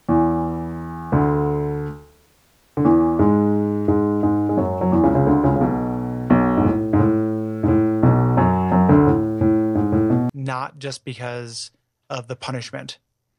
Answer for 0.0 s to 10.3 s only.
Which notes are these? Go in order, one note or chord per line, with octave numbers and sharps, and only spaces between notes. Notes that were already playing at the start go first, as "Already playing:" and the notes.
E2 E3
D2 D3
D3
E2 E3
G#2 G#3
G#2 G#3
G#2 G#3
G#3
F#2 F#3
F#3
E2 E3
C#2 C#3
C#2 C#3
D2 D3
C#2 C#3
C#3
B1 B2
B1 B2
G#2
A2
G#2
A2
G#2
A2
B1 B2
F#2 F#3
F#2 F#3
D2 D3
A2
A2
G#2
A2
B2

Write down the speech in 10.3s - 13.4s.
not just because of the punishment,